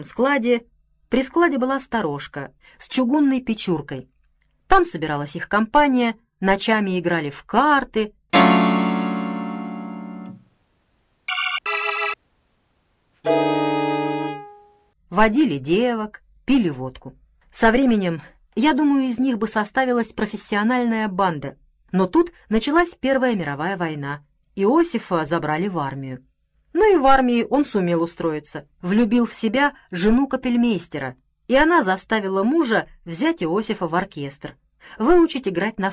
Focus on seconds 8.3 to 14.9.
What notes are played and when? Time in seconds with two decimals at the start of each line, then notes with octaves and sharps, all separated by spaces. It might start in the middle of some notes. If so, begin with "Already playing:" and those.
8.34 F#3 A3 C#4 D4 F4
11.28 F#5 C#6 D6 F6
11.66 G#4 E5 B5 D6 E6
13.26 D3 D#4 G#4 A#4 B4 E5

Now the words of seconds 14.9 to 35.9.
водили девок, пили водку. Со временем, я думаю, из них бы составилась профессиональная банда, но тут началась Первая мировая война. Иосифа забрали в армию. Ну и в армии он сумел устроиться, влюбил в себя жену капельмейстера, и она заставила мужа взять Иосифа в оркестр, выучить играть на